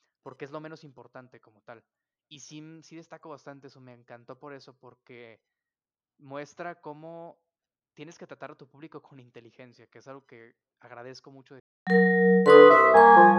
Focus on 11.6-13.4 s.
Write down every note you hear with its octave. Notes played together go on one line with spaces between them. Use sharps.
F#3 A#4
D3 B4 C6 C#6 D#6
C2 E5
G3 A#3 G#5 C#6
F3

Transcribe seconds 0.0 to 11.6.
porque es lo menos importante como tal. Y sí, sí destaco bastante eso, me encantó por eso, porque muestra cómo tienes que tratar a tu público con inteligencia, que es algo que agradezco mucho de